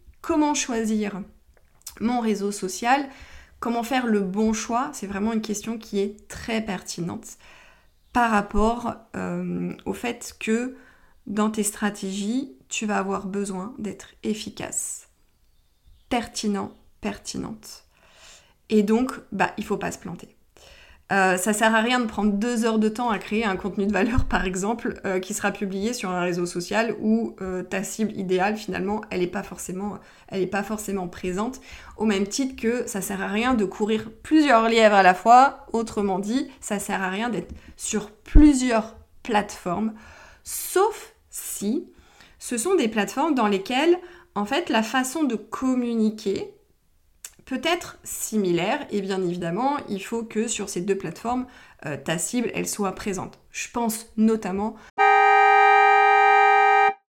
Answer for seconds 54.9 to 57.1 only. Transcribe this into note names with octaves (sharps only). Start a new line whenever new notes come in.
G#4 G5 A#5